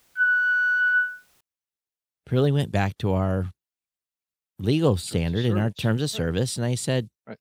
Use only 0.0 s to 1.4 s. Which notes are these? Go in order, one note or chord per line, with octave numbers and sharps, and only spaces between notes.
F#6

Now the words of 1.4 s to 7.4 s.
purely went back to our legal standard in our terms of service, and I said, right.